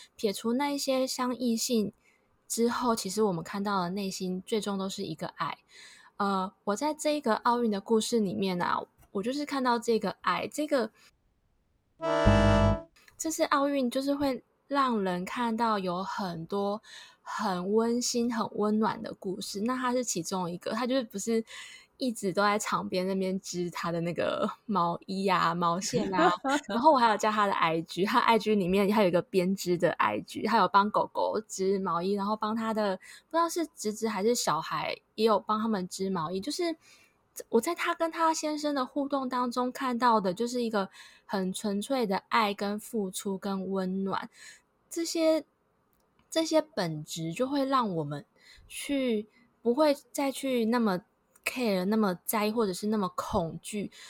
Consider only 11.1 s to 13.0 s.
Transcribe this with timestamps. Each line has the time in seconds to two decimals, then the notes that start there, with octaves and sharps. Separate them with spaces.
12.02 D#3 D4 E4
12.26 G#1 G2 G#3